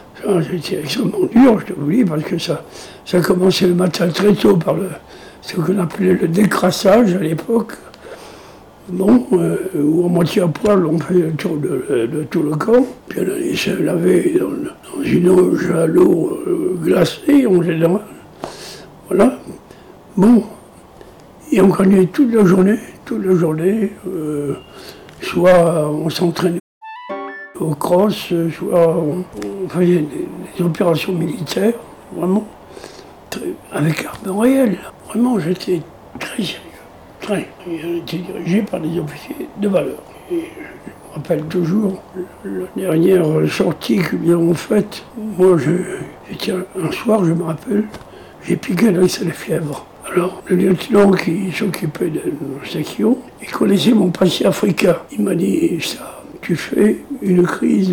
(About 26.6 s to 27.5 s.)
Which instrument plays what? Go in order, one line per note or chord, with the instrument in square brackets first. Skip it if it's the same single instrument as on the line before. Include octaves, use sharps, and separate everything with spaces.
[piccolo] A5
B5
[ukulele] C#4 G4 D5 [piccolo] C#6
[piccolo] A6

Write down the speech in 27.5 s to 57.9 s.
au cross, soit on, faisait des, opérations militaires, vraiment, avec armes réelles. Vraiment, j'étais très sérieux, très. Était dirigé par des officiers de valeur. Et je me rappelle toujours la dernière sortie que nous avons faite. Moi, j'étais un, un soir, je me rappelle, j'ai piqué dans la fièvre. Alors, le lieutenant qui s'occupait de nos sections, il connaissait mon passé africain. Il m'a dit ça, tu fais une crise